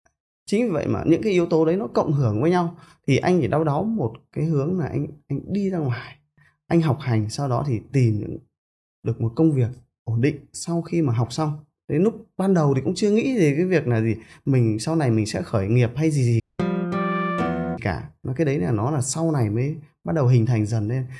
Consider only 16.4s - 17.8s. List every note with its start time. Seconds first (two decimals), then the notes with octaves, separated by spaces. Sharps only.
16.59 F3 G3
16.92 G3 D5
17.38 E2 B3